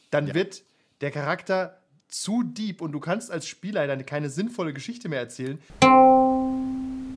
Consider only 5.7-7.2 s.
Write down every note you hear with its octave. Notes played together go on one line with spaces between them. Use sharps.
C4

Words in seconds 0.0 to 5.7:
dann Ja. wird der Charakter zu deep und du kannst als Spieler dann keine sinnvolle Geschichte mehr erzählen.